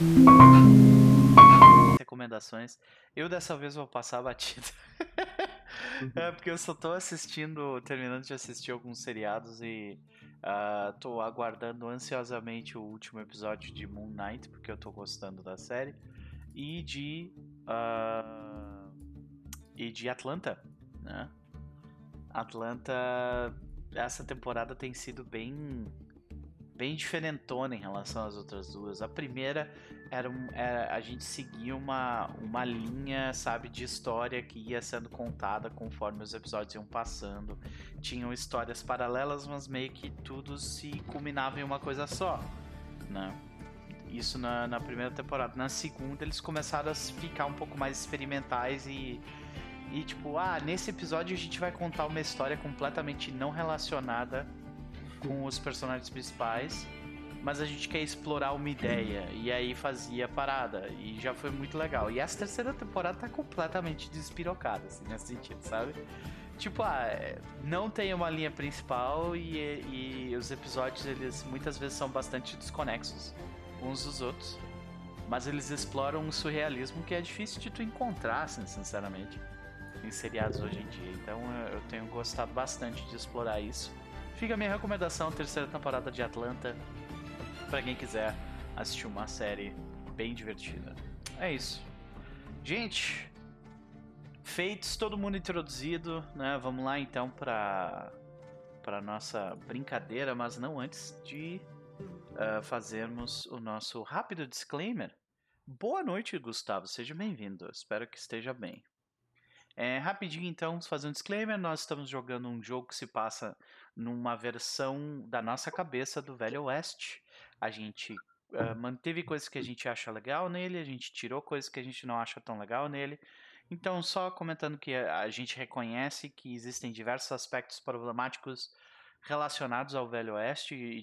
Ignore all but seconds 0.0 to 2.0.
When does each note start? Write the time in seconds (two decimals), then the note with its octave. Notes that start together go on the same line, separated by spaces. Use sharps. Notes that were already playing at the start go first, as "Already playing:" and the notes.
Already playing: E3
0.17 C4
0.27 C#6
0.40 C3 C6
0.64 G#3
0.88 E3
1.13 C#4
1.36 C#3 C#6
1.61 E3 C6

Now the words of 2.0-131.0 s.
recomendações. Eu dessa vez vou passar a batida. É porque eu só tô assistindo, terminando de assistir alguns seriados e uh, tô aguardando ansiosamente o último episódio de Moon Knight, porque eu tô gostando da série. E de. Uh, e de Atlanta, né? Atlanta. Essa temporada tem sido bem bem diferentona em relação às outras duas. A primeira era, um, era, a gente seguia uma, uma linha, sabe, de história que ia sendo contada conforme os episódios iam passando. Tinham histórias paralelas, mas meio que tudo se culminava em uma coisa só, né? Isso na, na primeira temporada. Na segunda eles começaram a ficar um pouco mais experimentais e e tipo, ah, nesse episódio a gente vai contar uma história completamente não relacionada com os personagens principais, mas a gente quer explorar uma ideia e aí fazia parada e já foi muito legal. E essa terceira temporada tá completamente despirocada, assim, nesse sentido, sabe? Tipo, ah, é, não tem uma linha principal e, e os episódios, eles muitas vezes são bastante desconexos uns dos outros. Mas eles exploram um surrealismo que é difícil de tu encontrar, assim, sinceramente, em seriados hoje em dia. Então eu tenho gostado bastante de explorar isso. Fica a minha recomendação, terceira temporada de Atlanta, para quem quiser assistir uma série bem divertida. É isso. Gente, feitos, todo mundo introduzido, né? Vamos lá então para para nossa brincadeira, mas não antes de uh, fazermos o nosso rápido disclaimer. Boa noite, Gustavo. Seja bem-vindo. Espero que esteja bem. É, rapidinho, então, fazer um disclaimer. Nós estamos jogando um jogo que se passa numa versão da nossa cabeça do Velho Oeste. A gente uh, manteve coisas que a gente acha legal nele, a gente tirou coisas que a gente não acha tão legal nele. Então, só comentando que a gente reconhece que existem diversos aspectos problemáticos relacionados ao Velho Oeste e,